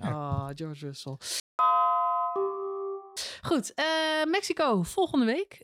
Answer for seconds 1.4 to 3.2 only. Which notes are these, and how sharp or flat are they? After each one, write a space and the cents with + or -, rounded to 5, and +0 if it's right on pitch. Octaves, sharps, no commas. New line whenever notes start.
F5 +0 C6 -40 D#6 +30
G4 +0 D6 +0